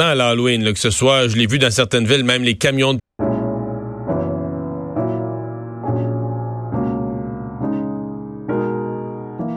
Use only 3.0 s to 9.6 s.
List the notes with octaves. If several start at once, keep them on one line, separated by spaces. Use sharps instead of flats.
B1 A#2 G#3 C#4 E4
F#1 F#2 E3 B3
A#2 F#3 A#3 E4
A#1 A#2 F#3 C#4 G#4
C#2 B2 A#3 C#4
C#3 G#3 D#4
B2 G#3 D#4 A#4
E3 A#3